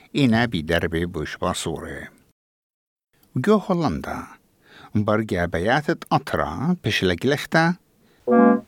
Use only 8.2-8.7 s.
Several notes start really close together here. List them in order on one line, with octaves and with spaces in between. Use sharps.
B2 A#3 C#4 G#3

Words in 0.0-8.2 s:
إنا بدرب بوش باصورة وجو هولندا برجع بياتت أطرا بشلق لختا